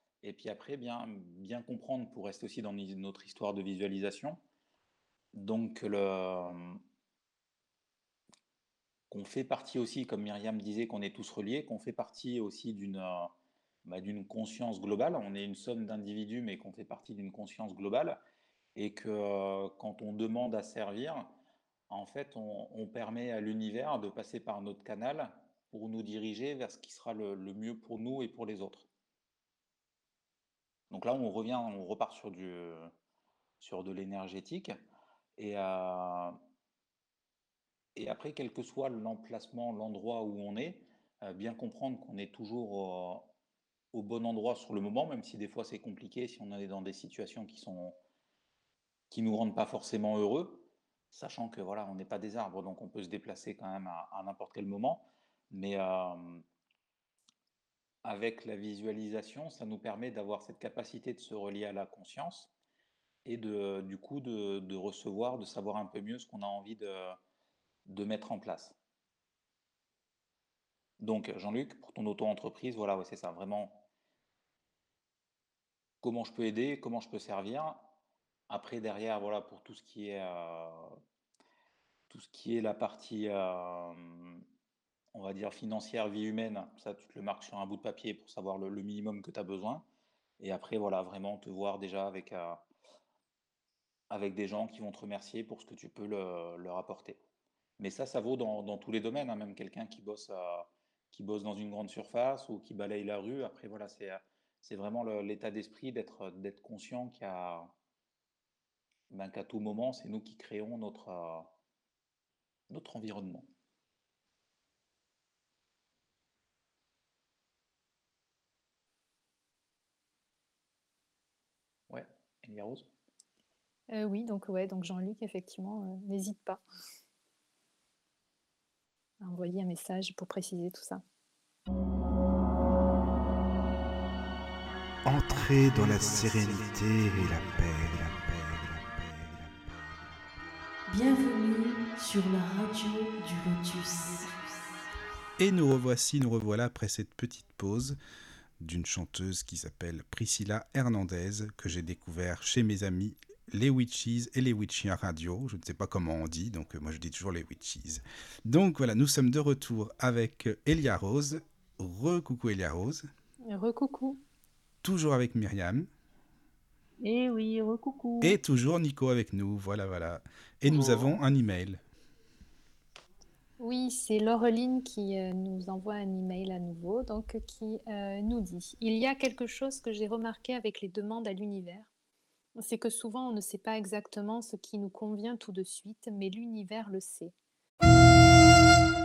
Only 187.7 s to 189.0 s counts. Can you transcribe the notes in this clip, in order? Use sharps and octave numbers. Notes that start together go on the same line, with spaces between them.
A#1 E2 B2 E4 F5